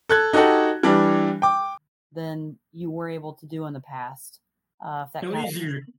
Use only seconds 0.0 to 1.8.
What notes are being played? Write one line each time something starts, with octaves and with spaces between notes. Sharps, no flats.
A4 F#6 G#6
D#4 F#4 G4 A4 F#5
E3 G3 D4
G5 D6